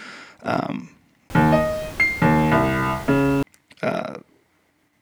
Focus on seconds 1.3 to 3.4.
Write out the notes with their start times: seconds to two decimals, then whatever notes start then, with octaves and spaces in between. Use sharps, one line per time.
1.35 D#2
1.52 D#5
2.00 C7
2.22 D#2
2.52 C2
3.08 C#3